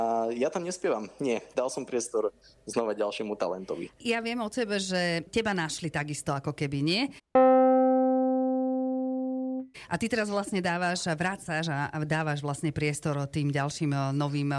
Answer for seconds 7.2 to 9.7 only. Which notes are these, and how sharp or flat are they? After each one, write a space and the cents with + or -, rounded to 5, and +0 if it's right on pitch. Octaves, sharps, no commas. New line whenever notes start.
C4 -15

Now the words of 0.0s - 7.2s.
ja tam nespievam. Nie, dal som priestor znova ďalšiemu talentovi. Ja viem o tebe, že teba našli takisto ako keby, nie?